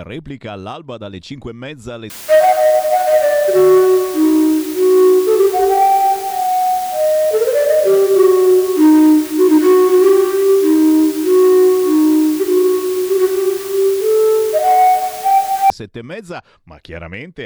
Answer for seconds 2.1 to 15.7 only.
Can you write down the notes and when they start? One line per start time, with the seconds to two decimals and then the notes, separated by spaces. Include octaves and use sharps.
2.29 D#5
2.42 F#5
2.55 D#5
2.83 D#5
2.91 F#5
3.06 D#5
3.22 D5
3.48 G4
3.53 F#4
4.14 D#4
4.76 F#4
5.26 A4
5.37 G4
5.53 F#5
5.68 G5
6.30 F#5
6.92 D#5
7.32 A4
7.40 A#4
7.46 C5
7.54 D5
7.69 D#5
7.84 G4
8.15 F#4
8.77 D#4
9.38 F#4
9.50 D#4
9.61 F#4
9.92 F#4
10.00 G4
10.62 D#4
11.23 F#4
11.85 D#4
12.40 G4
12.47 F#4
13.08 G4
13.19 F#4
13.30 G4
14.00 A4
14.53 D#5
14.62 F#5
15.24 G5
15.55 G5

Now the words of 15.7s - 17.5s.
7 e mezza, ma chiaramente